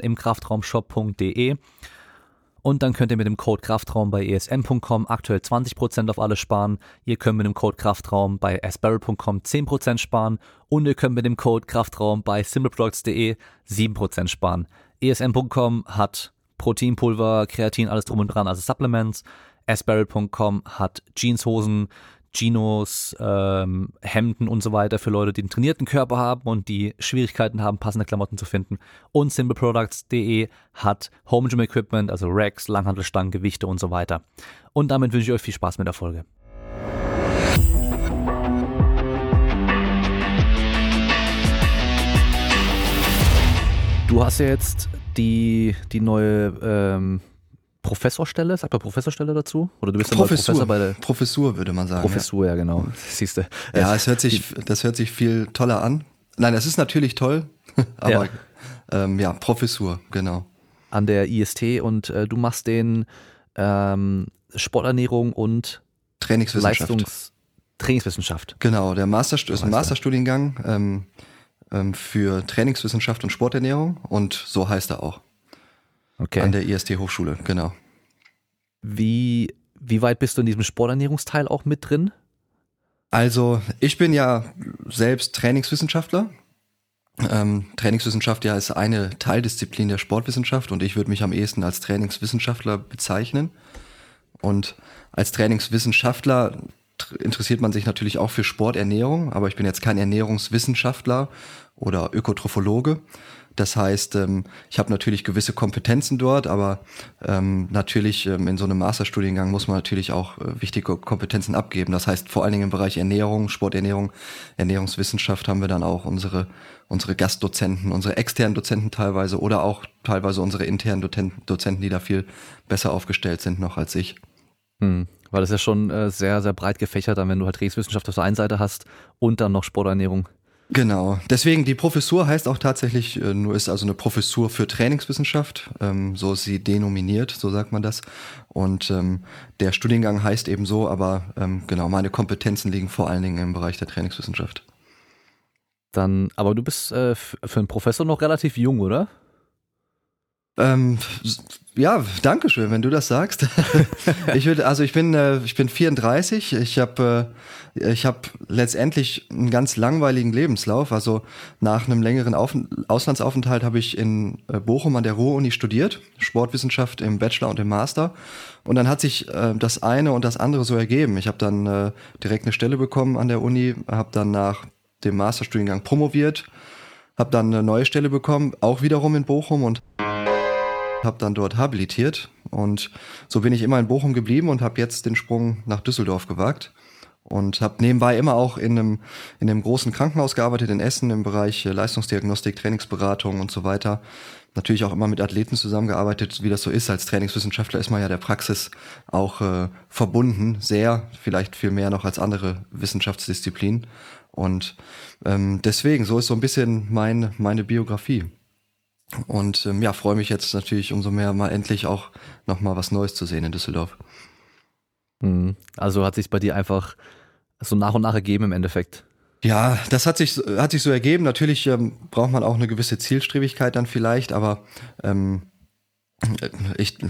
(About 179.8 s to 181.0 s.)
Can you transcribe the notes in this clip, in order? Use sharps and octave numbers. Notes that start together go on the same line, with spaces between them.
G#2
G#4 C5 D5 F#5 B5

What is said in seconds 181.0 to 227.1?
habe dann dort habilitiert. Und so bin ich immer in Bochum geblieben und habe jetzt den Sprung nach Düsseldorf gewagt. Und habe nebenbei immer auch in einem, in einem großen Krankenhaus gearbeitet in Essen im Bereich äh, Leistungsdiagnostik, Trainingsberatung und so weiter. Natürlich auch immer mit Athleten zusammengearbeitet, wie das so ist. Als Trainingswissenschaftler ist man ja der Praxis auch äh, verbunden, sehr, vielleicht viel mehr noch als andere Wissenschaftsdisziplinen. Und ähm, deswegen, so ist so ein bisschen mein, meine Biografie. Und ähm, ja, freue mich jetzt natürlich umso mehr, mal endlich auch nochmal was Neues zu sehen in Düsseldorf. Mhm. Also hat sich bei dir einfach so nach und nach ergeben im Endeffekt. Ja, das hat sich, hat sich so ergeben. Natürlich ähm, braucht man auch eine gewisse Zielstrebigkeit dann vielleicht, aber ähm, ich,